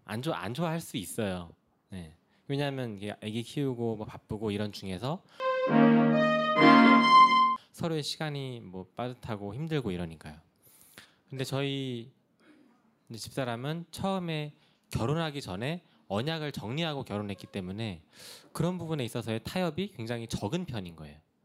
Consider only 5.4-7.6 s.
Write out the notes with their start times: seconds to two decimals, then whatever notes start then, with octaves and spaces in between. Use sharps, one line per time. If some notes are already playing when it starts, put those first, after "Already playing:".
Already playing: C5
5.69 D#3 A#3 C#4
6.13 D#5
6.57 D#3 A#3 C#4 F4 C6
7.01 C6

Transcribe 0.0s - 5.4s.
안 좋아 안 좋아할 수 있어요. 네. 왜냐하면 이게 아기 키우고 뭐 바쁘고 이런 중에서